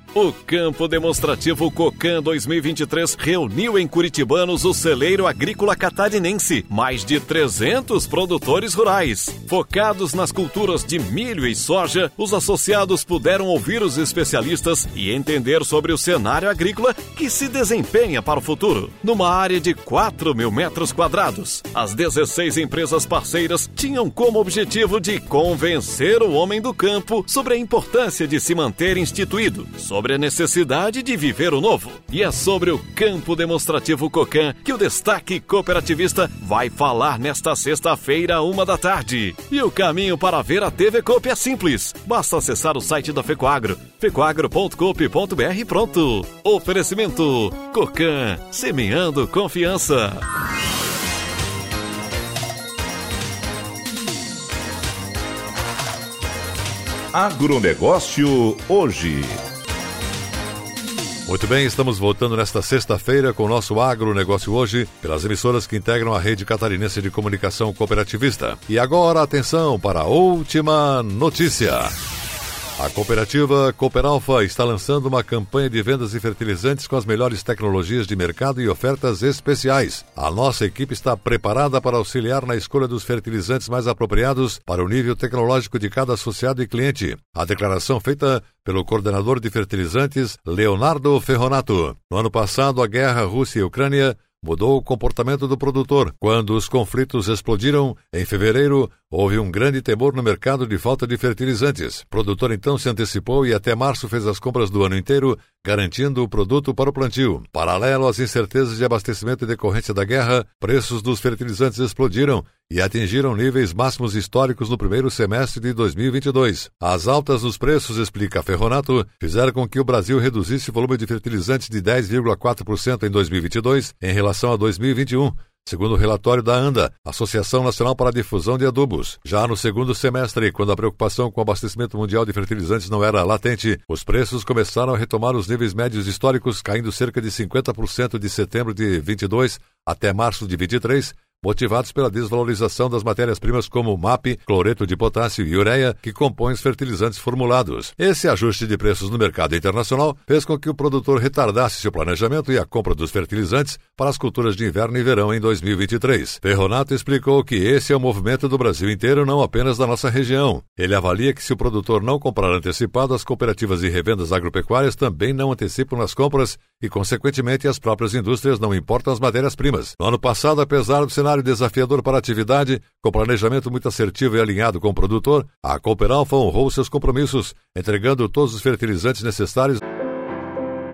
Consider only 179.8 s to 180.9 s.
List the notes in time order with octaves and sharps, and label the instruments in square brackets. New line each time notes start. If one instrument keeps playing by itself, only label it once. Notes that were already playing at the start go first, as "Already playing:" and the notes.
Already playing: [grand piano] A1 A2 F#3 A3
[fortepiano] C4
[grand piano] F1 F2 C3 E3 G3
[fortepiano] C4